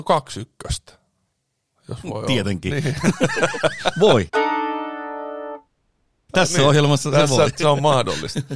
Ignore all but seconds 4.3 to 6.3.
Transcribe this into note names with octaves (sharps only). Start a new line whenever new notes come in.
D4 D#4 A4 F#5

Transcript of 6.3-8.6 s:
tässä niin, ohjelmassa se tässä voi. se on mahdollista.